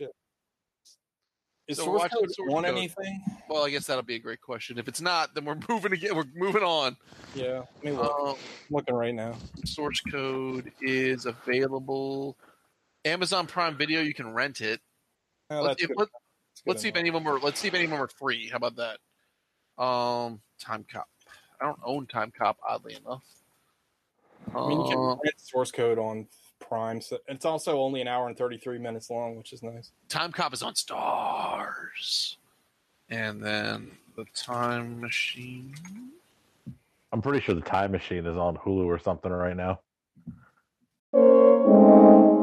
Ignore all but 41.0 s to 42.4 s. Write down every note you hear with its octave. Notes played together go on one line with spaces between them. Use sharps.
A#3 C#4 C5 C#5
G#3 A3 C4 C#4 D#4